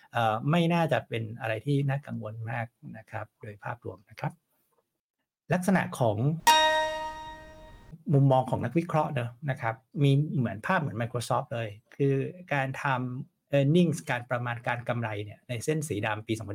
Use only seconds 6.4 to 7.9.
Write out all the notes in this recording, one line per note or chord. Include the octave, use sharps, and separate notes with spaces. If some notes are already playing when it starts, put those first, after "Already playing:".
D#4 D#5 A#5